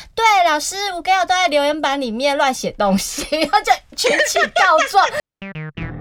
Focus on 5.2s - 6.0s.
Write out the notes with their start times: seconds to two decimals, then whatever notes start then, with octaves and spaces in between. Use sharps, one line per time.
5.42 G3
5.55 D#3
5.77 D#1 G2 E3